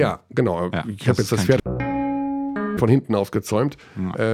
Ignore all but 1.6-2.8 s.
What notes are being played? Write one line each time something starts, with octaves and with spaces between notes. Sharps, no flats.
B1
C#4
G#3